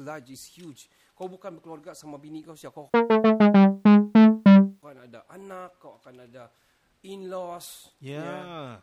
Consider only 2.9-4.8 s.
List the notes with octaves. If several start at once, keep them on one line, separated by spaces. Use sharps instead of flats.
A#3
A3
A3
G#3
G3
G#3
A3
G3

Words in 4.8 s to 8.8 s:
akan ada anak kau akan ada in-laws Yeah.